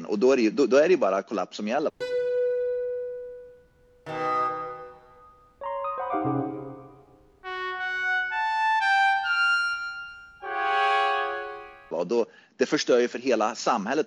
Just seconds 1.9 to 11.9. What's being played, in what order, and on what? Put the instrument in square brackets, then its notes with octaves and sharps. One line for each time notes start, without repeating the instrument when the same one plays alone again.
[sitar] B4
B2 D#3
[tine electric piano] C#5 A#5 C6
D#6
C5 F#5 B5
D#4 G4 C5 F5 F#5 D6
C3 C#4 D#4 G4 G#4
[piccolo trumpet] F#4
F#5
A5
G5
F6
[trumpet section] F4 G4 G#4 C#5 F#5 G5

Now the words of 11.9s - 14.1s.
Va? Och då, det förstör ju för hela samhället.